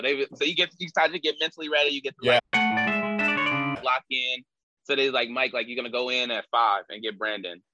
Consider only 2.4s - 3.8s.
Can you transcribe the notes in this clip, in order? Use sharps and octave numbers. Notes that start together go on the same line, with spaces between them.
A3 F#5
A2
D5
G#3 E5
G#3
D4 E5
D5
D3 C#5
D5
C#3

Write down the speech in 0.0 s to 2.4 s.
they so you get you start to get mentally ready you get to yeah.